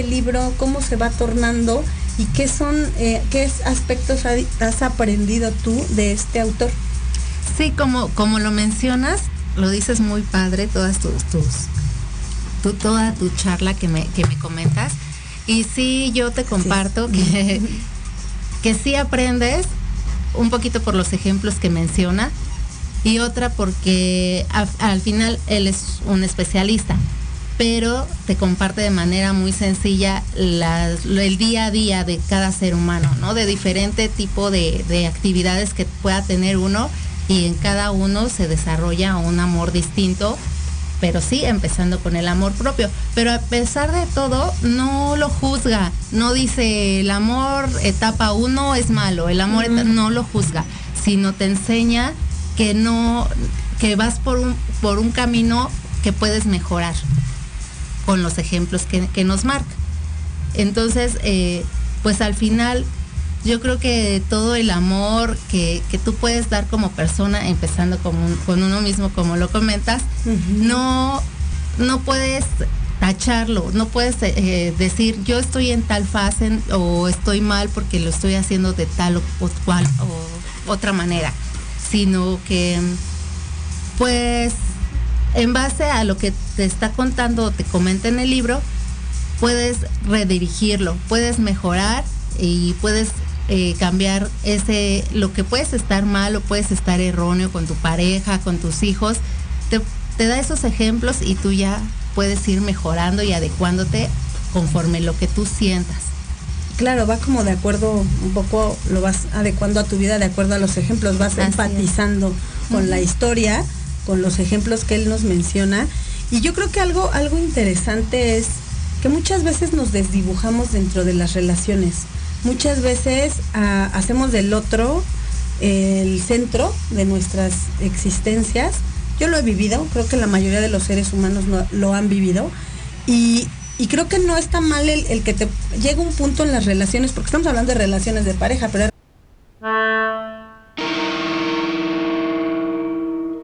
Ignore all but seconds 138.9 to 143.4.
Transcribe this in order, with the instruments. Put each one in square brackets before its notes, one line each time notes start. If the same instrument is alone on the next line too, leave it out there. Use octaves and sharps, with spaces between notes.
[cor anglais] A3
[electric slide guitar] D#4 E4 A#4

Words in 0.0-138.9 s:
libro, cómo se va tornando y qué son, eh, qué aspectos has aprendido tú de este autor. Sí, como, como lo mencionas, lo dices muy padre, todas tus, tus toda tu charla que me, que me comentas. Y sí, yo te comparto que, que sí aprendes un poquito por los ejemplos que menciona y otra porque al final él es un especialista, pero te comparte de manera muy sencilla el día a día de cada ser humano, ¿no? De diferente tipo de, de actividades que pueda tener uno y en cada uno se desarrolla un amor distinto, pero sí empezando con el amor propio. Pero a pesar de todo, no lo juzga, no dice el amor etapa uno es malo, el amor no lo juzga, sino te enseña que no, que vas por un, por un camino que puedes mejorar con los ejemplos que, nos marca. Entonces, eh, pues al final yo creo que todo el amor que, tú puedes dar como persona, empezando con, uno mismo, como lo comentas, no, no puedes tacharlo, no puedes eh, decir yo estoy en tal fase o estoy mal porque lo estoy haciendo de tal o cual otra manera, sino que pues en base a lo que te está contando o te comenta en el libro, puedes redirigirlo, puedes mejorar y puedes eh, cambiar ese, lo que puedes estar mal o puedes estar erróneo con tu pareja, con tus hijos, te, te da esos ejemplos y tú ya puedes ir mejorando y adecuándote conforme lo que tú sientas. Claro, va como de acuerdo, un poco lo vas adecuando a tu vida de acuerdo a los ejemplos, vas empatizando con la historia, con los ejemplos que él nos menciona. Y yo creo que algo, algo interesante es que muchas veces nos desdibujamos dentro de las relaciones. Muchas veces ah, hacemos del otro el centro de nuestras existencias. Yo lo he vivido, creo que la mayoría de los seres humanos lo han vivido. Y, y creo que no está mal el, que te llega un punto en las relaciones, porque estamos hablando de relaciones de pareja, pero hay